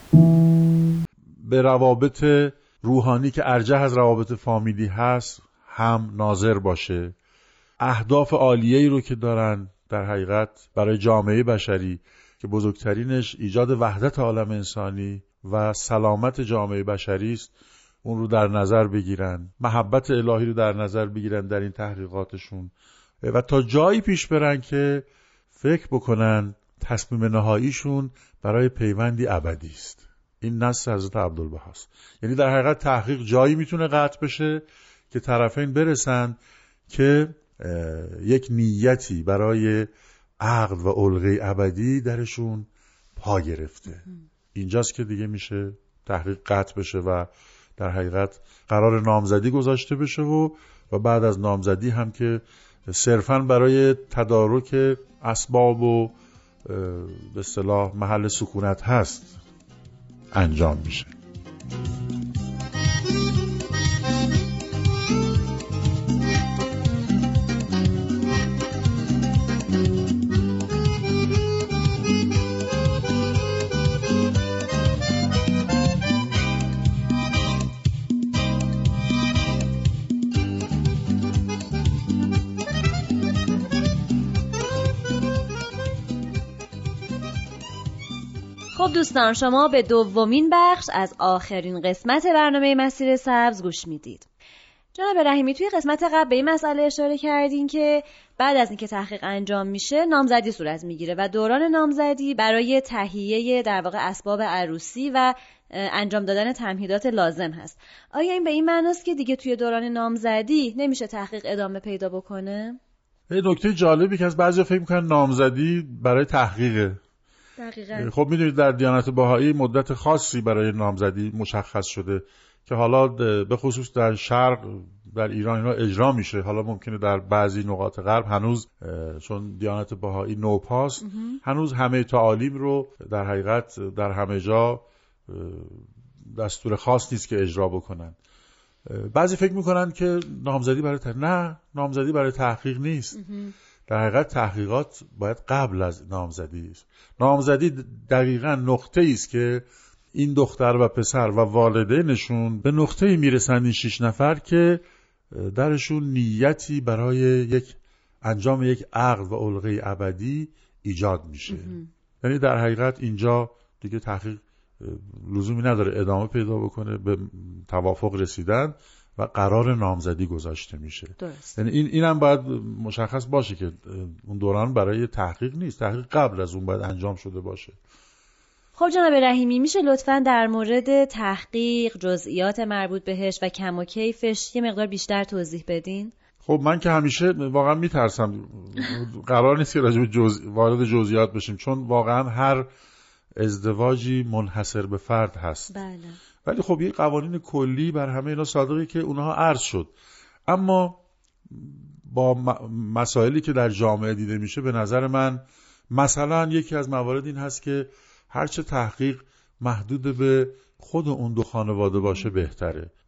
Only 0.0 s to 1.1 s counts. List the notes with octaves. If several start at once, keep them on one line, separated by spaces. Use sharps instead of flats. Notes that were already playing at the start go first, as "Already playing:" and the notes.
E3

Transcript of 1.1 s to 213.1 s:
به روابط روحانی که ارجه از روابط فامیلی هست هم ناظر باشه. اهداف عالیه رو که دارن در حقیقت برای جامعه بشری که بزرگترینش ایجاد وحدت عالم انسانی و سلامت جامعه بشری است اون رو در نظر بگیرن محبت الهی رو در نظر بگیرن در این تحقیقاتشون. و تا جایی پیش برن که فکر بکنن تصمیم نهاییشون برای پیوندی ابدی است. این نص حضرت عبدالبهاست. یعنی در حقیقت تحقیق جایی می‌تونه قطع بشه که طرفین برسن که یک نیتی برای عقد و علقه ابدی درشون پا گرفته. اینجاست که دیگه میشه تحقیق قطع بشه و در حقیقت قرار نامزدی گذاشته بشه و و بعد از نامزدی هم که صرفا برای تدارک اسباب و به صلاح محل سکونت هست انجام میشه. دوستان شما به دومین بخش از آخرین قسمت برنامه مسیر سبز گوش می‌دید. جناب رحیمی توی قسمت قبل به این مسئله اشاره کردین که بعد از اینکه تحقیق انجام میشه نامزدی صورت می‌گیره و دوران نامزدی برای تهیه در واقع اسباب عروسی و انجام دادن تمهیدات لازم هست. آیا این به این معناست که دیگه توی دوران نامزدی نمیشه تحقیق ادامه پیدا بکنه؟ یه نکته جالبی که از بعضی فکر می‌کنن نامزدی برای تحقیقه. دقیقا. خب می‌دونید در دیانت باهایی مدت خاصی برای نامزدی مشخص شده که حالا به خصوص در شرق در ایران اینا اجرا میشه. حالا ممکنه در بعضی نقاط غرب هنوز چون دیانت باهایی نوپاست هنوز همه تعالیم رو در حقیقت در همه جا دستور خاص نیست که اجرا بکنن. بعضی فکر می‌کنن که نامزدی برای تحقیق نه نامزدی برای تحقیق نیست. در حقیقت تحقیقات باید قبل از نامزدی است. نامزدی دقیقا نقطه است که این دختر و پسر و والدینشون به نقطه می‌رسند این شیش نفر که درشون نیتی برای یک انجام یک عقد و علقه ابدی ایجاد میشه. یعنی در حقیقت اینجا دیگه تحقیق لزومی نداره ادامه پیدا بکنه به توافق رسیدن. و قرار نامزدی گذاشته میشه. درست. یعنی این اینم باید مشخص باشه که اون دوران برای تحقیق نیست. تحقیق قبل از اون باید انجام شده باشه. خب جناب رحیمی میشه لطفا در مورد تحقیق جزئیات مربوط بهش و کم و کیفش یه مقدار بیشتر توضیح بدین؟ خب من که همیشه واقعا میترسم. قرار نیست که راجع به جز... وارد جزئیات بشیم چون واقعا هر ازدواجی منحصر به فرد هست. بله. ولی خب یه قوانین کلی بر همه اینا صادقه که اونها عرض شد. اما با مسائلی که در جامعه دیده میشه به نظر من مثلا یکی از موارد این هست که هرچه تحقیق محدود به خود اون دو خانواده باشه بهتره.